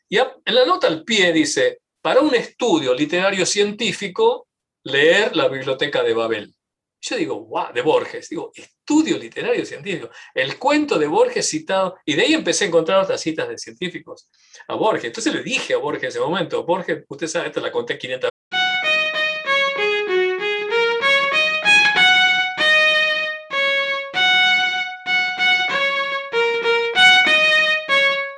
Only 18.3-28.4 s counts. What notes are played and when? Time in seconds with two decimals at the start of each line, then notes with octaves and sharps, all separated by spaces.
18.53 F#5
18.84 D#5
19.15 D#5
19.46 C#5
19.78 G#4
20.09 F#4
20.40 G#4
20.70 A#4
21.02 C#5
21.33 D#5
21.64 G#5
21.96 F#5
22.58 D#5
23.51 C#5
24.14 F#5
25.07 F#5
25.38 F#5
25.70 C#5
26.33 A#4
26.63 A#4
26.95 F#5
27.26 D#5
27.89 C#5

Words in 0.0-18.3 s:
Y en la nota al pie dice, para un estudio literario científico, leer la biblioteca de Babel. Yo digo, wow, de Borges, digo, estudio literario científico, el cuento de Borges citado, y de ahí empecé a encontrar otras citas de científicos a Borges. Entonces le dije a Borges en ese momento, Borges, usted sabe, esta la conté 500